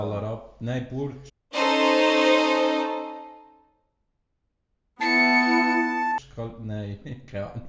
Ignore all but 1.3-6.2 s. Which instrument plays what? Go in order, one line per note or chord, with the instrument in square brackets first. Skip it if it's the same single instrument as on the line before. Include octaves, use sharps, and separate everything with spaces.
[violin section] C#4 D#4 A4 C5
[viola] B3 [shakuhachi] E4 [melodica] A5 [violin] C#7